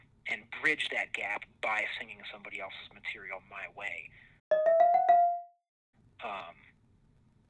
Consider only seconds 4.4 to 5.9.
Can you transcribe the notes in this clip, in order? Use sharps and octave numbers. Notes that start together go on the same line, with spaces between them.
D#5
E5
F5
F#5
F5